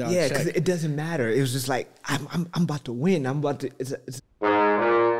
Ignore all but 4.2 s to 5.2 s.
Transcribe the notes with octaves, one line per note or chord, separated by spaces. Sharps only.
G#2
A#2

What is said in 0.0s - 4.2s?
dollar yeah, because it doesn't matter. It was just like I'm, I'm, I'm about to win. I'm about to. It's, it's